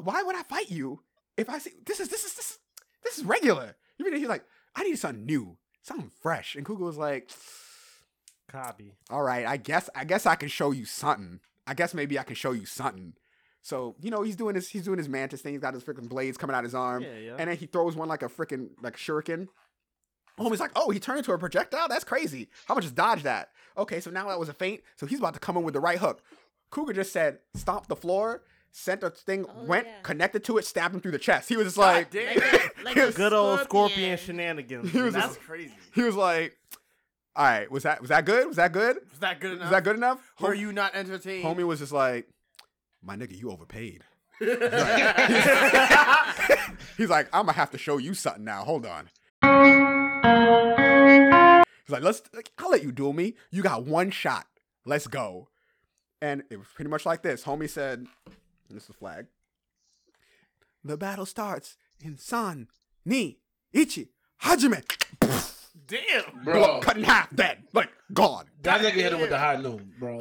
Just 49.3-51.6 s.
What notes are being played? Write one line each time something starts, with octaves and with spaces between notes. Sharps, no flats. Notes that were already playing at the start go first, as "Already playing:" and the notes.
C#4
A#3
C#4
F4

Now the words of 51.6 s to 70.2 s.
He's like, "Let's. Like, I'll let you duel me. You got one shot. Let's go." And it was pretty much like this. Homie said, and "This is flag. The battle starts in San Ni Ichi Hajime." Damn. Bro, cut in half, dead, like gone. that nigga hit him with the high noon, bro.